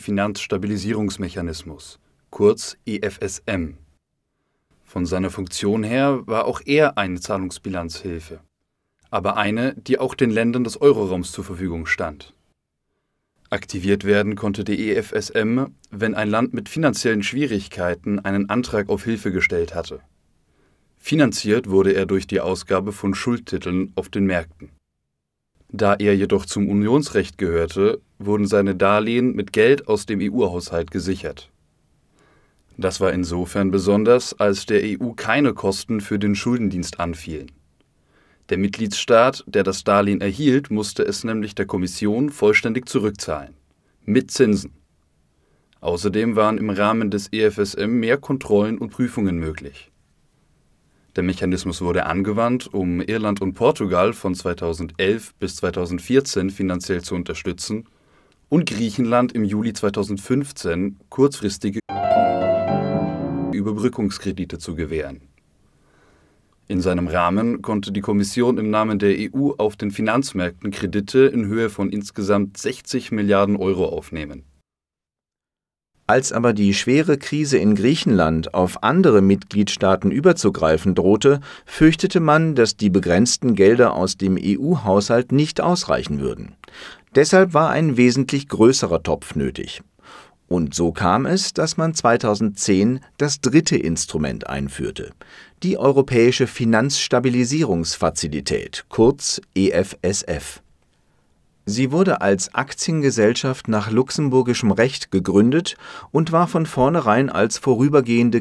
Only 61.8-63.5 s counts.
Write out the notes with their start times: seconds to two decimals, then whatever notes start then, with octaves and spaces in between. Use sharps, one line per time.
61.89 G2 G5
61.96 F5
62.03 E5
62.11 F3 A#3 C#4 F5
62.41 G2 E5
62.67 D3 G3 C#4 G5
62.94 E2
63.19 C#3 F3 C#4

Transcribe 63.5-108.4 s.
Überbrückungskredite zu gewähren in seinem Rahmen konnte die Kommission im Namen der EU auf den Finanzmärkten Kredite in Höhe von insgesamt 60 Milliarden Euro aufnehmen. Als aber die schwere Krise in Griechenland auf andere Mitgliedstaaten überzugreifen drohte, fürchtete man, dass die begrenzten Gelder aus dem EU-Haushalt nicht ausreichen würden. Deshalb war ein wesentlich größerer Topf nötig. Und so kam es, dass man 2010 das dritte Instrument einführte, die Europäische Finanzstabilisierungsfazilität, kurz EFSF. Sie wurde als Aktiengesellschaft nach luxemburgischem Recht gegründet und war von vornherein als vorübergehende